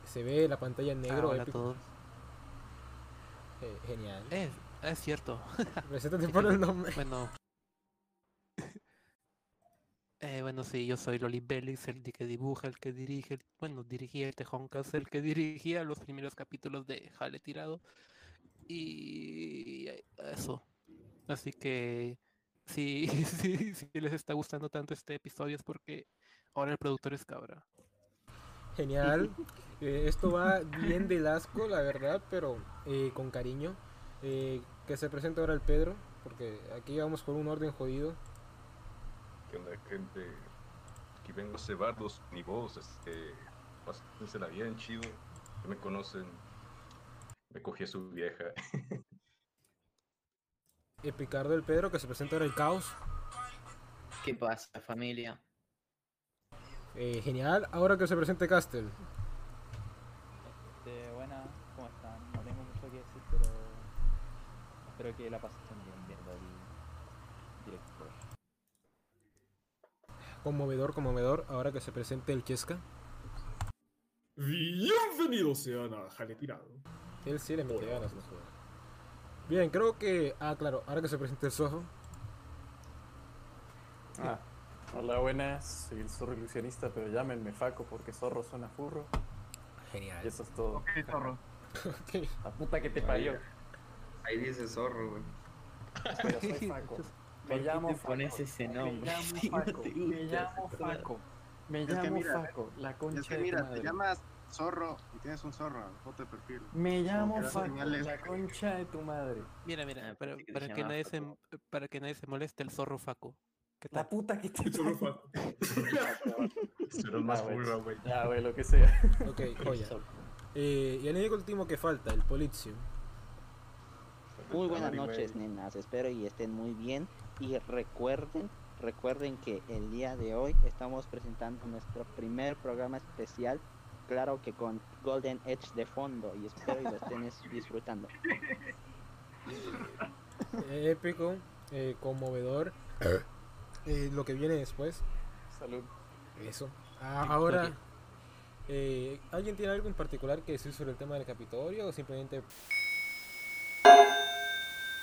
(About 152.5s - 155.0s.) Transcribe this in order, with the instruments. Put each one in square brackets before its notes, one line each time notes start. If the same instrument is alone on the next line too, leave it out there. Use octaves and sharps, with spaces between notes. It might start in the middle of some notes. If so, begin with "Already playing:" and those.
[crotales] C#7
[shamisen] G#4 F5 [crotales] G6